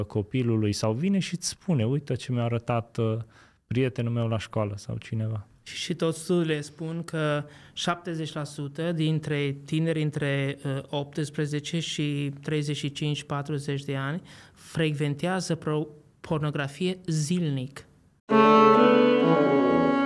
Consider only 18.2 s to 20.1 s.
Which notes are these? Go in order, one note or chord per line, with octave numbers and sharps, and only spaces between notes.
C#3 A3
D3
C#3
D3 B3
E3 C#4
D3
C#3
B2
E2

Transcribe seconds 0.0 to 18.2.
copilului sau vine și îți spune, uite ce mi-a arătat prietenul meu la școală sau cineva. Și tot studiile spun că 70% dintre tineri între 18 uh, și 35-40 de ani frecventează pornografie zilnic.